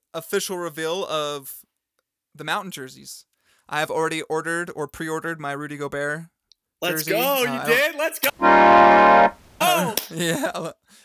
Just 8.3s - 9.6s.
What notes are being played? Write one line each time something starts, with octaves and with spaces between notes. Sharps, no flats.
G3 A#3 C#4 D#4 F4